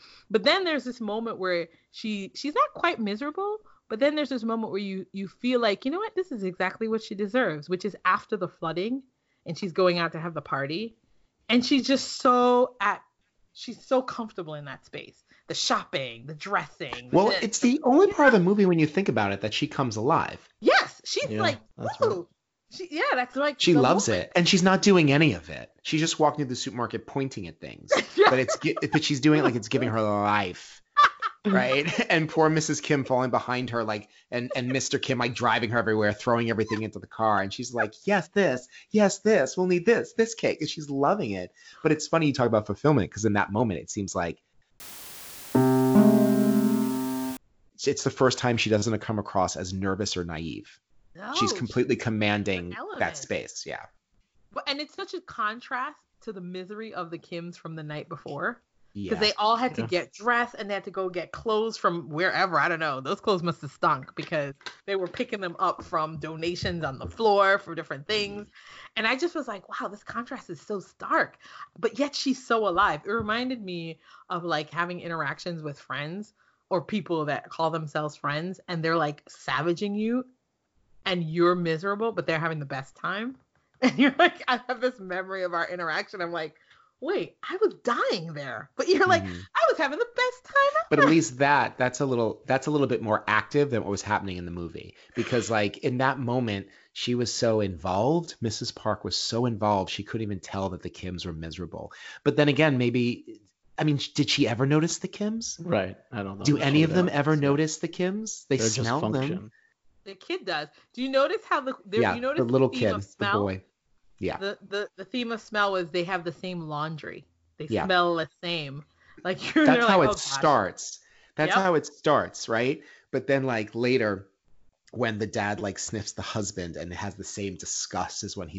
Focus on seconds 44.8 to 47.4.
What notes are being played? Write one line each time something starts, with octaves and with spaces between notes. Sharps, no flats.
C3
G#3 A3